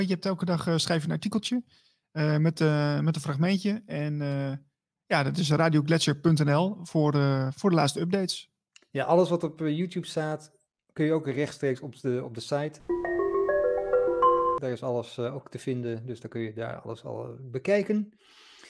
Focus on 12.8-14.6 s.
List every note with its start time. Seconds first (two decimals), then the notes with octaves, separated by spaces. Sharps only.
12.89 F4
13.05 E5
13.19 G4
13.34 G4
13.49 D5
13.64 B4
13.78 G5
13.93 B4
14.07 F4
14.22 C6
14.37 C6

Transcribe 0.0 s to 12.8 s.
Je hebt elke dag uh, schrijf je een artikeltje uh, met, met een fragmentje. En ja, dat is radioglacier.nl voor, voor de laatste updates. Ja, alles wat op YouTube staat, kun je ook rechtstreeks op de, op de site.